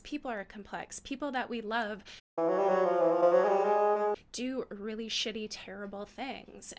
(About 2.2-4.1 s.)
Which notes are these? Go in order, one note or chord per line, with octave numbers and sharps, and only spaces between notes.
E3
F#3
G3
F#3
F3
E3
F3
F3
F#3
G#3
G3
G#3
G#3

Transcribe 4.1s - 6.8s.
do really shitty, terrible things.